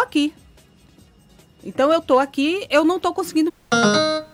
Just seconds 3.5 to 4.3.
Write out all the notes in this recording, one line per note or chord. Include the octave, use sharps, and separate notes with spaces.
A#3
G#3
D#4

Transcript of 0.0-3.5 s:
aqui. Então eu estou aqui, eu não estou conseguindo